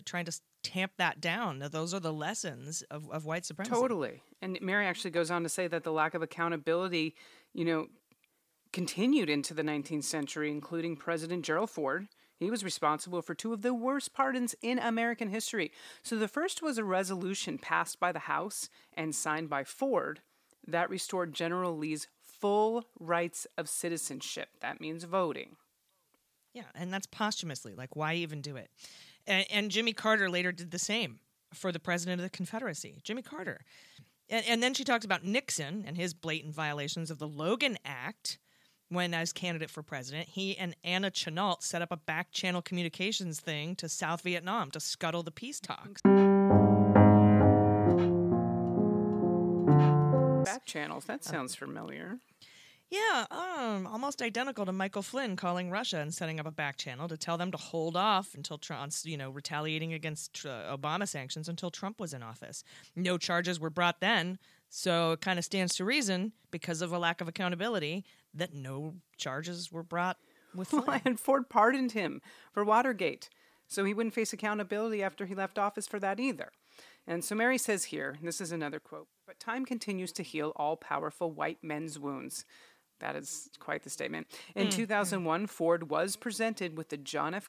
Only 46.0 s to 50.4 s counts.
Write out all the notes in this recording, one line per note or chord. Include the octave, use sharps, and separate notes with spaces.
G3
G#2
G#2
G#2
F3
A#2
G#3
F3
D3
C4